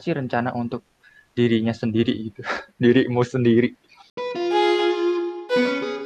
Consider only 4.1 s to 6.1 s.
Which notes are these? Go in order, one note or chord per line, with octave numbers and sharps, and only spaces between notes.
B4
F4
G#4
B4
B3
C#4
G#4